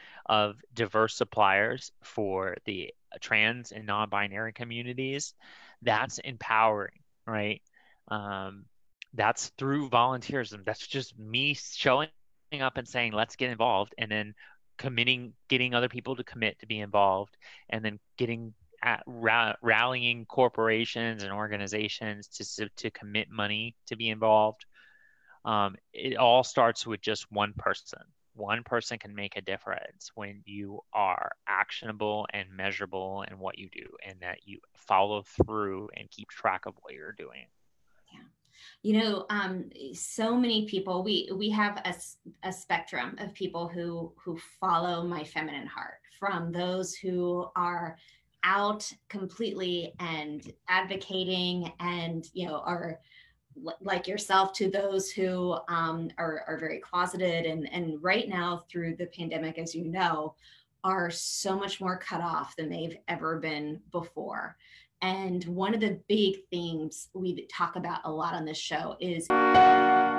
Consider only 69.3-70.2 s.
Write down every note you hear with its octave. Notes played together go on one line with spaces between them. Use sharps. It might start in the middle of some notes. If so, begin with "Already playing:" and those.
Already playing: A#3 D4 F#4
F#5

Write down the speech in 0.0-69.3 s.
of diverse suppliers for the trans and non-binary communities that's empowering right? Um, that's through volunteerism. That's just me showing up and saying let's get involved and then committing getting other people to commit to be involved and then getting at rallying corporations and organizations to to commit money to be involved. Um, it all starts with just one person one person can make a difference when you are actionable and measurable in what you do and that you follow through and keep track of what you're doing. You know um, so many people we we have a, a spectrum of people who who follow my feminine heart from those who are out completely and advocating and you know are like yourself to those who um, are, are very closeted and and right now through the pandemic as you know are so much more cut off than they've ever been before and one of the big themes we talk about a lot on this show is